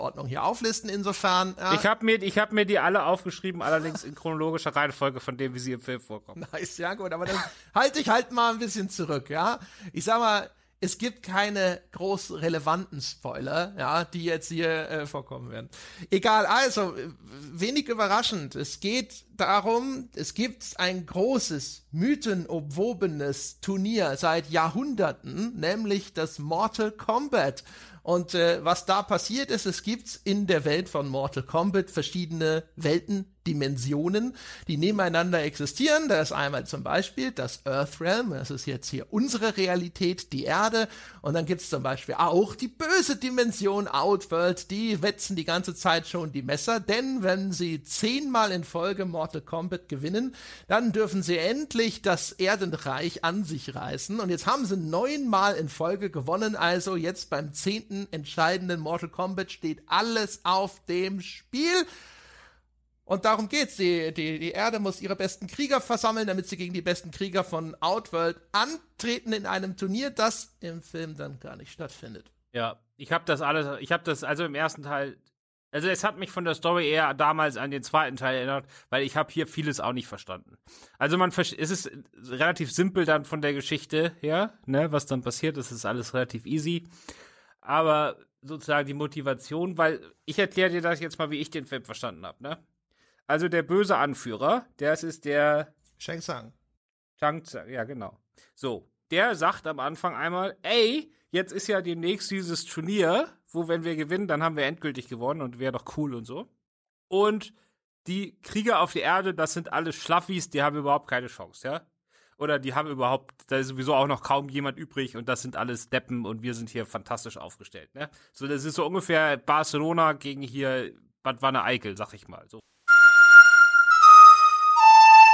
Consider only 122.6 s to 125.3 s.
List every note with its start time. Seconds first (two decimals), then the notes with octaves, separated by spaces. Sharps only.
122.89 F6
123.91 E6
124.01 D#6
124.76 A#5
124.80 A5